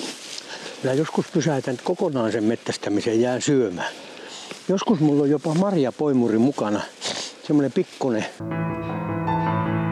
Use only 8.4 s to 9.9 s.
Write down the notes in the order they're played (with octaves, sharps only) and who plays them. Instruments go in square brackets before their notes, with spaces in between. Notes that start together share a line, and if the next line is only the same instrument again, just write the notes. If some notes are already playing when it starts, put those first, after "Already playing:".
Already playing: [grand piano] A2 E3
E3
E3
G#2
E3
E3 A5
A2
E3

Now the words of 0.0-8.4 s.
Minä joskus pysäytän kokonaan sen mettästämisen jään syömään. Joskus mulla on jopa marjapoimuri mukana. Semmoinen pikkunen.